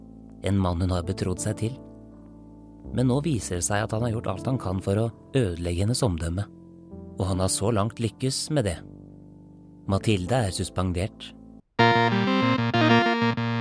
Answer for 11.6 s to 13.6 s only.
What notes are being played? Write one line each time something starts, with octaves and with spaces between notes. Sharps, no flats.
A#2 F4 A#4
A#2
G3
C4
A#2
A#2
A#2 F4
D#4
A#3 F4
A#3
A#2
A#2